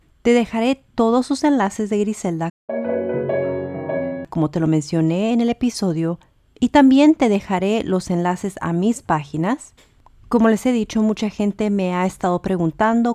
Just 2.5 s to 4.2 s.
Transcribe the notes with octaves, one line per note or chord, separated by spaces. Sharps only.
A#3 C#5
F#2 B4
C#5
F#3
B4
C#3
F#2 C#5
F#2
F#3
D#3
F2 C#5